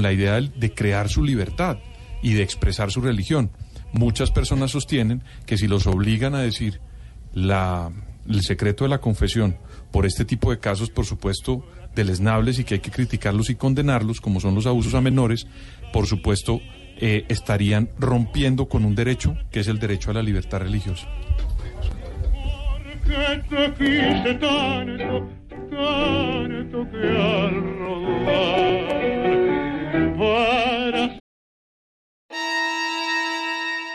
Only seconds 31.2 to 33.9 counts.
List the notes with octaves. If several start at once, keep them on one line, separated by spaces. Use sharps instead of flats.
E4 A#5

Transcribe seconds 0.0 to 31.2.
la idea de, de crear su libertad y de expresar su religión. Muchas personas sostienen que si los obligan a decir la, el secreto de la confesión por este tipo de casos, por supuesto, deleznables y que hay que criticarlos y condenarlos, como son los abusos a menores, por supuesto, eh, estarían rompiendo con un derecho que es el derecho a la libertad religiosa. para